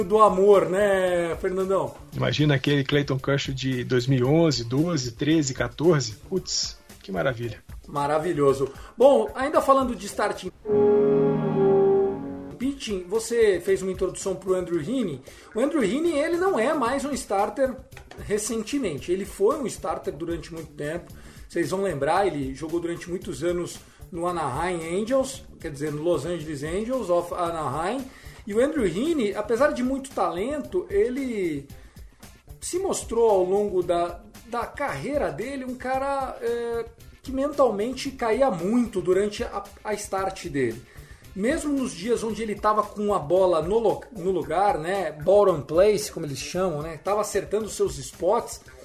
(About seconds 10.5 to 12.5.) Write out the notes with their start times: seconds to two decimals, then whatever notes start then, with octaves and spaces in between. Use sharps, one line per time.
10.66 G#2 D#3 G3 A#3 C#4 G#4
11.43 G4
12.21 F#2 C#3